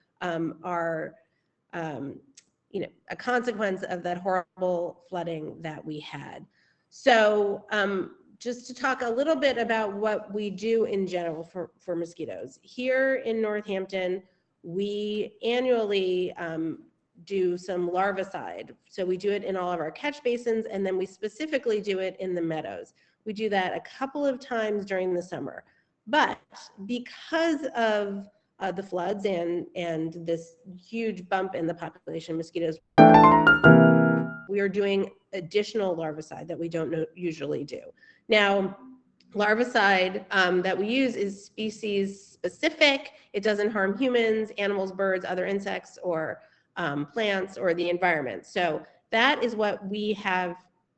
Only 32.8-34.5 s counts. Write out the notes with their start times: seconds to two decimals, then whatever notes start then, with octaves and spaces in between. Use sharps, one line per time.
32.98 E3 A3 D4 G5
33.09 G5
33.14 A5
33.24 C6
33.32 A#5
33.47 F6
33.63 C3 E3 A#3 F6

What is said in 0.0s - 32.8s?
um, are um, you know, a consequence of that horrible flooding that we had. So um, just to talk a little bit about what we do in general for, for mosquitoes. Here in Northampton, we annually um, do some larvicide. So we do it in all of our catch basins, and then we specifically do it in the meadows. We do that a couple of times during the summer. But because of uh, the floods and and this huge bump in the population of mosquitoes,